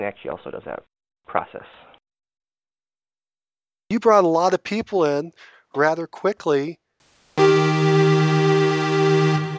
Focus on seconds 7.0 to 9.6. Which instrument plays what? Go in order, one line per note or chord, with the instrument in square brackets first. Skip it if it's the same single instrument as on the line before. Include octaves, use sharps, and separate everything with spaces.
[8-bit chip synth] D#3 G4